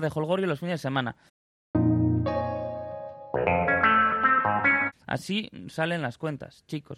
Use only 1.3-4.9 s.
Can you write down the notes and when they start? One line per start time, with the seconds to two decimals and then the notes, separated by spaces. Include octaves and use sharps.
1.75 F2 A#2 D#4
2.26 C5 C#5 D#5 G#5
3.34 B1
3.47 F2
3.68 C#4
3.83 A3
4.24 C4
4.45 G#2
4.64 C#4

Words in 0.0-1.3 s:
de Holgorio los fines de semana.